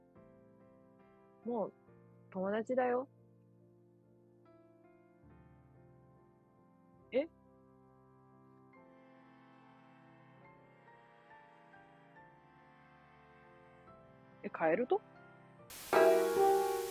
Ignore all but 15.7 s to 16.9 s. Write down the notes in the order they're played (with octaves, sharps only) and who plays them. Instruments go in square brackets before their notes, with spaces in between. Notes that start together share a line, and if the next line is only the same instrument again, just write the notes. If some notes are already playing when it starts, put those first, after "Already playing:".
[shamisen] G3 E4 E5 [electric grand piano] F#4 A#4 G#5
[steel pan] G4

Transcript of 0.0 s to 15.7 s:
もう友達だよ。え？え、カエルと？